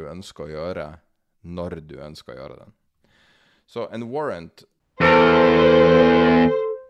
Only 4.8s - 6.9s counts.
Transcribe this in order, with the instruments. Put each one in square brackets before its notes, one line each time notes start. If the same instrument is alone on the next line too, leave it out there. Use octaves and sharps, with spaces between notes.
[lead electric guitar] E2 [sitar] A4 A#4 [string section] C5